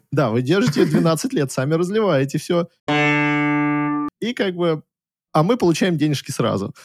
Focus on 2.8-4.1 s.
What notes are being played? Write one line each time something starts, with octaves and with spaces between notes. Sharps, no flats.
D3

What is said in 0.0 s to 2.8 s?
Да, вы держите ее 12 лет, сами разливаете все.